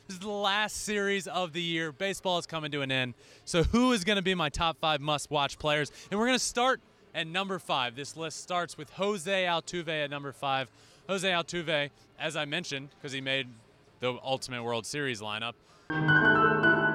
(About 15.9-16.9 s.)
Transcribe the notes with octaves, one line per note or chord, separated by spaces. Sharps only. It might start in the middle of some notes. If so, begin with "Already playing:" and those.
Already playing: D#3 G6
D#3
F#6
G6
A3 F#6
E6
A3
E4 F#6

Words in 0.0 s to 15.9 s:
This is the last series of the year. Baseball is coming to an end. So, who is going to be my top five must watch players? And we're going to start at number five. This list starts with Jose Altuve at number five. Jose Altuve, as I mentioned, because he made the Ultimate World Series lineup,